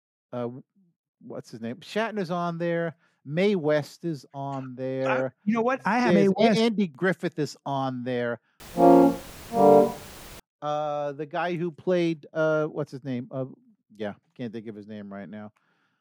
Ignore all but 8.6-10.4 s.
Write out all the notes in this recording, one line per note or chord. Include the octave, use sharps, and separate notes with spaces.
F3 A#3 C#4
D3 G3 A#3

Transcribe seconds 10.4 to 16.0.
Uh, the guy who played uh, what's his name? Uh, yeah, can't think of his name right now.